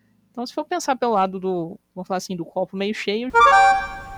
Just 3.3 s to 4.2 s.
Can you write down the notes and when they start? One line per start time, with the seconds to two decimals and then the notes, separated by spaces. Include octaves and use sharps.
3.34 A#4
3.40 D6
3.46 C#5
3.52 G5